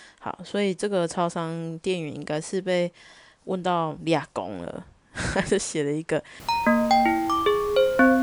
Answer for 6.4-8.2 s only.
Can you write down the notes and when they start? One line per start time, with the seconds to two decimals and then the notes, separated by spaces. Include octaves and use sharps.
6.49 A#5
6.67 A#3
6.91 G5
7.06 E4
7.30 D6
7.46 G#4
7.76 C5
7.99 C4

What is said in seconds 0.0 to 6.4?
好，所以这个超商店员应该是被问到俩公了，他就写了一个，